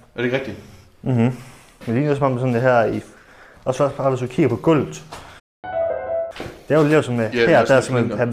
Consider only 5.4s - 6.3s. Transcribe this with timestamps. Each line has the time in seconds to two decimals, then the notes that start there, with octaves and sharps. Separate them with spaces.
5.64 F#5
5.73 E5
5.81 D#5
5.90 C5
5.98 F#5
6.06 E5